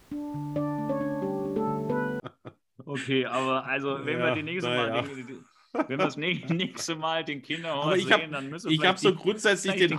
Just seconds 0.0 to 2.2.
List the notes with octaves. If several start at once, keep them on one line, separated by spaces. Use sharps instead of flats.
D4
D3
D3 D4 D5
A3
C#4 C#5
D4
G3 G4
D4
A3 A4
D3
D3 B3 B4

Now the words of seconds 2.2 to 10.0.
Okay, aber also wenn ja, wir die nächste Mal ja. den, wenn wir das nächste Mal den Kinderhorst hab, sehen, dann müssen wir Ich habe so grundsätzlich den, den